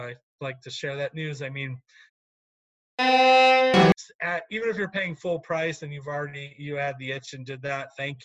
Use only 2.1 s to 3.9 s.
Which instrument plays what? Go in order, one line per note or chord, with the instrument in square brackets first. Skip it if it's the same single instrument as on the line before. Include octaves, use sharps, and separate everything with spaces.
[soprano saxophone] C4
[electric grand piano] E3 F#3 G3 [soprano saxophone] F#4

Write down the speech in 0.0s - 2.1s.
I like to share that news. I mean,